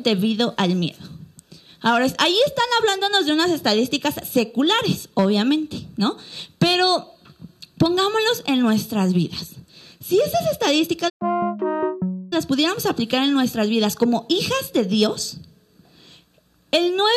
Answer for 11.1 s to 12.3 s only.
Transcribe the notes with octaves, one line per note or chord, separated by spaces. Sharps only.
G#3 F4
G#3
D#4 F#4
F#4
F#3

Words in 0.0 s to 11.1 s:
debido al miedo. Ahora, ahí están hablándonos de unas estadísticas seculares, obviamente, ¿no? Pero pongámoslos en nuestras vidas. Si esas estadísticas